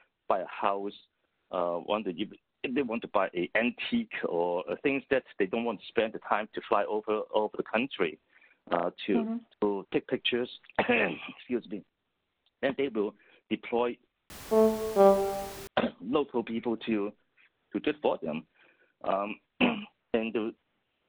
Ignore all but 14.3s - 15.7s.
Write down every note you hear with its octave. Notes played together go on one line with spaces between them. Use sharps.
A3
G3